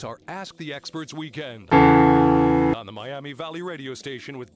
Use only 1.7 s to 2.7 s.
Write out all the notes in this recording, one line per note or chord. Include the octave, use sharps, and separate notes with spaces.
E2 C#3 E3 A4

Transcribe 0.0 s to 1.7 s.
our Ask the Experts weekend